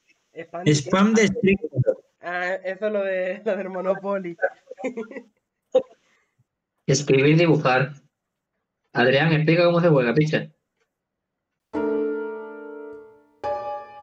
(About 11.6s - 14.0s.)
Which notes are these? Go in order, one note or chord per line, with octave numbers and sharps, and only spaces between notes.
A3 D4 A#4
D5 G#5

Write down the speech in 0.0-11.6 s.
Spam. spam de stream. Ah, eso es lo, de, lo del Monopoly. Escribir, dibujar. Adrián, explica cómo se juega, picha.